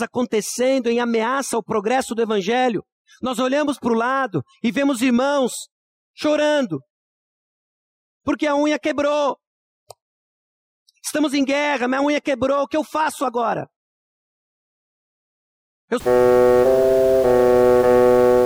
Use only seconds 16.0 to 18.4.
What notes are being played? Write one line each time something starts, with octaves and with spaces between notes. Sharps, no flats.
B2
C3
B2
B2